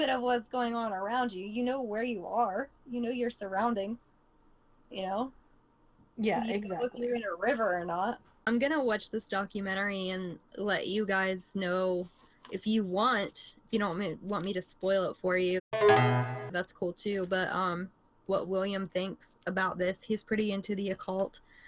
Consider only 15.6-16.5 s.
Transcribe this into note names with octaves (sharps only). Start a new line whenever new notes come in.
A3
G#3
A2
B2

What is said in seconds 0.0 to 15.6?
bit of what's going on around you. You know where you are. You know your surroundings. You know? Yeah, You exactly. If you're in a river or not. I'm gonna watch this documentary and let you guys know if you want. If you don't want me, want me to spoil it for you,